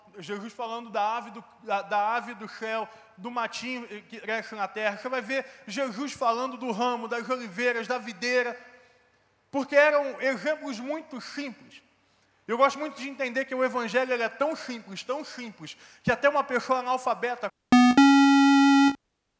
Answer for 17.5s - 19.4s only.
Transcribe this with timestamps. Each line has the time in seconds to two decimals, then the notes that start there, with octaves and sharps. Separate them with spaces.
17.72 B3
17.98 C#4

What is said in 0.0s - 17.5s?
Jesus falando da ave do, da, da ave do céu, do matinho que cresce na terra. Você vai ver Jesus falando do ramo, das oliveiras, da videira, porque eram exemplos muito simples. Eu gosto muito de entender que o Evangelho é tão simples, tão simples, que até uma pessoa analfabeta,